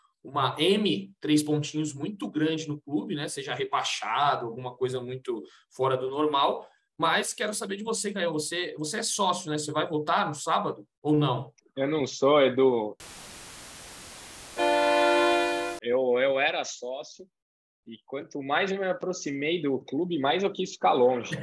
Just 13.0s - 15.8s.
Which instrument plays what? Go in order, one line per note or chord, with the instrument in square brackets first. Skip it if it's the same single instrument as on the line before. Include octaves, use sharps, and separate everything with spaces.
[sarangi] D4 [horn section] F4 B4